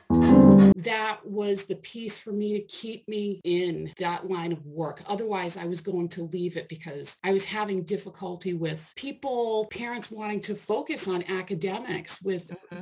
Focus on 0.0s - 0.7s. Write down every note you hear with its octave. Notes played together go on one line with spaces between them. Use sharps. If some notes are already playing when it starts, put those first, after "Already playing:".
E2
D3 G3 C4
G3